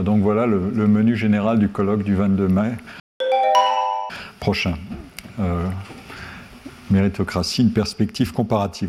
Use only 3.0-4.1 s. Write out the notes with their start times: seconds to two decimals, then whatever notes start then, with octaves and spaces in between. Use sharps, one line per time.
3.20 C5
3.32 G5
3.43 D#5
3.55 B5
3.66 A5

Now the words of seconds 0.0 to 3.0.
Donc voilà le, menu général du colloque du 22 mai